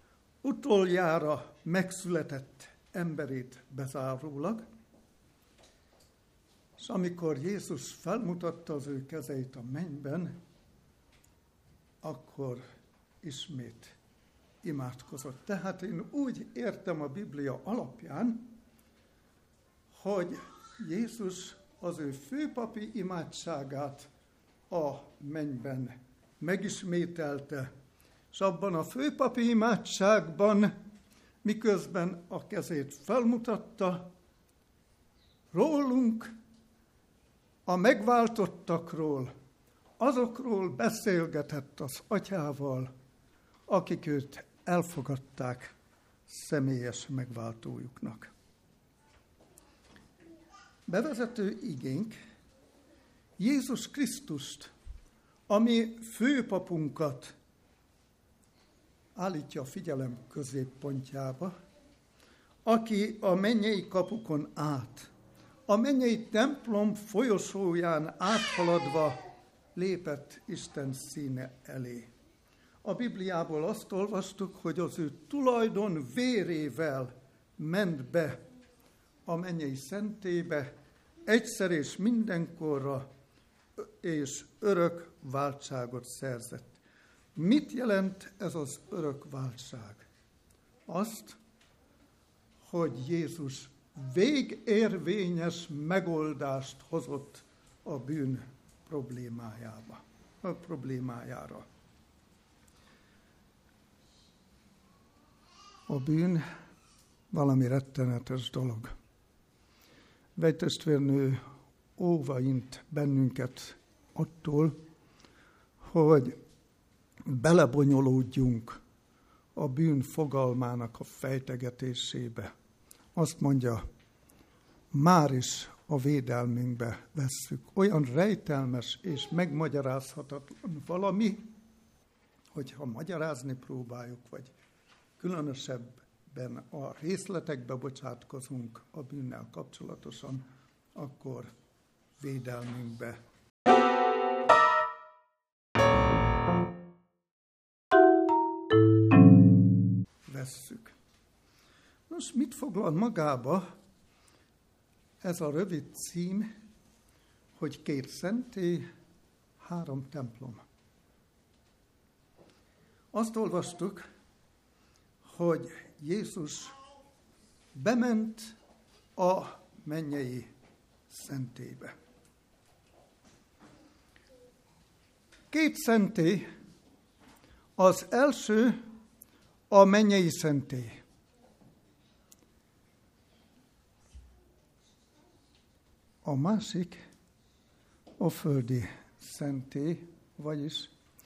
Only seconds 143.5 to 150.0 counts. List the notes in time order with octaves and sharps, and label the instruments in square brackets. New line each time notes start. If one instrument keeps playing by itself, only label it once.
[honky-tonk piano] B3 C4 F#4 G4 A4 B4
A#4 D#5 B5 D6 E6 A6
[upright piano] D#1 C#5
[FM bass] C2
A1
F3
[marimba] E4 F#4 G4 E5 F#5 C6
A#5
A2 E4 A4
A2 C3 E3 F#3 C4 C#4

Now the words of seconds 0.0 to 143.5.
utoljára megszületett emberét bezárólag, és amikor Jézus felmutatta az ő kezeit a mennyben, akkor ismét imádkozott. Tehát én úgy értem a Biblia alapján, hogy Jézus az ő főpapi imádságát a mennyben megismételte, és abban a főpapi imádságban, miközben a kezét felmutatta, rólunk, a megváltottakról, azokról beszélgetett az atyával, akik őt elfogadták személyes megváltójuknak. Bevezető igénk Jézus Krisztust, ami főpapunkat állítja a figyelem középpontjába, aki a mennyei kapukon át, a mennyei templom folyosóján áthaladva lépett Isten színe elé. A Bibliából azt olvastuk, hogy az ő tulajdon vérével ment be a mennyei szentébe, egyszer és mindenkorra, és örök váltságot szerzett. Mit jelent ez az örök váltság? Azt, hogy Jézus végérvényes megoldást hozott a bűn problémájába, a problémájára. A bűn valami rettenetes dolog. Vegytestvérnő óvaint bennünket attól, hogy belebonyolódjunk a bűn fogalmának a fejtegetésébe. Azt mondja, már is a védelmünkbe vesszük. Olyan rejtelmes és megmagyarázhatatlan valami, hogyha magyarázni próbáljuk, vagy különösebben a részletekbe bocsátkozunk a bűnnel kapcsolatosan, akkor védelmünkbe